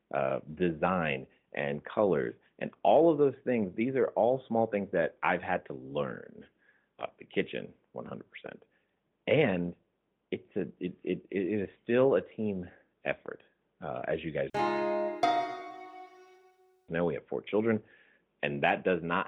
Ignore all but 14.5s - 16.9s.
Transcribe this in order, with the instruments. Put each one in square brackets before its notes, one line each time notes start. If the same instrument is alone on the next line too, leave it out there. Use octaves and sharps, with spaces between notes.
[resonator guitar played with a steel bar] G#3 D#4 F4
[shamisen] D#4 F5 [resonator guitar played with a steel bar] F#4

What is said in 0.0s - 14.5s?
uh, design and colors and all of those things, these are all small things that I've had to learn. Uh, the kitchen, 100%. And it's a, it, it, it is still a team effort. Uh, as you guys